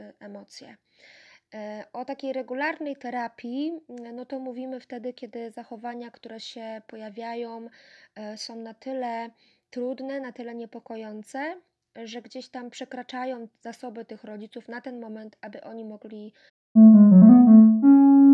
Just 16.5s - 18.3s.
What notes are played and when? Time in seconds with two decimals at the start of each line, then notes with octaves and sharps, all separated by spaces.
16.75 A3
16.94 G#3
17.11 F#3
17.22 A3
17.29 B3
17.47 A3
17.82 C#4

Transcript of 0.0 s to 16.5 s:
emocje. E, o takiej regularnej terapii, no to mówimy wtedy, kiedy zachowania, które się pojawiają, e, są na tyle trudne, na tyle niepokojące, że gdzieś tam przekraczają zasoby tych rodziców na ten moment, aby oni mogli